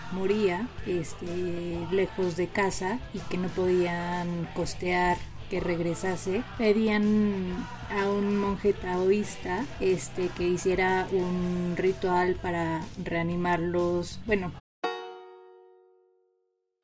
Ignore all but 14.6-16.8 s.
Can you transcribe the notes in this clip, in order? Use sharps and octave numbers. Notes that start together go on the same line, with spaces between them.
F#4 G#4 A#4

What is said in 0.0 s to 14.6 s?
moría este, lejos de casa y que no podían costear que regresase, pedían a un monje taoísta este que hiciera un ritual para reanimarlos, bueno,